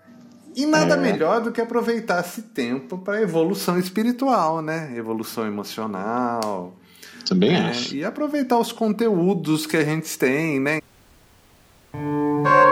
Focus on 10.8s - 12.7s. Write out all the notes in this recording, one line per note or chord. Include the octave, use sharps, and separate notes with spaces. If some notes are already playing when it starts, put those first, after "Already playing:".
D3
D4 F#4 A#4 C5 C#5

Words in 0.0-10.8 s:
E nada é. melhor do que aproveitar esse tempo para evolução espiritual, né? Evolução emocional, também é, acho. E aproveitar os conteúdos que a gente tem, né?